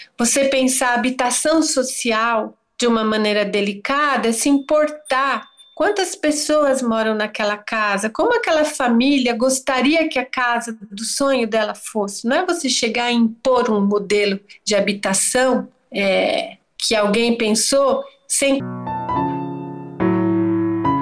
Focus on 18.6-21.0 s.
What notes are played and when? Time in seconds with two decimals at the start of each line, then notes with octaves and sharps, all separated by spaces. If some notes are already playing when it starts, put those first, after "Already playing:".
Already playing: B2 F#3
18.87 A5
19.09 B5
19.15 C#3 F3 A5
20.00 A2 F#3
20.84 C#3 B5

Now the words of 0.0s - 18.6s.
você pensar habitação social de uma maneira delicada, se importar Quantas pessoas moram naquela casa? Como aquela família gostaria que a casa do sonho dela fosse? Não é você chegar a impor um modelo de habitação é, que alguém pensou sem